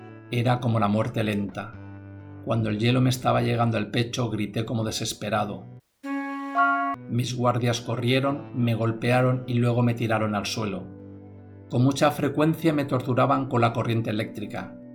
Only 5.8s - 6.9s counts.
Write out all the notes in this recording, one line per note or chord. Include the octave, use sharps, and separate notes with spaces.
C#4
F5 C#6 F6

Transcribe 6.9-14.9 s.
Mis guardias corrieron, me golpearon y luego me tiraron al suelo. Con mucha frecuencia me torturaban con la corriente eléctrica.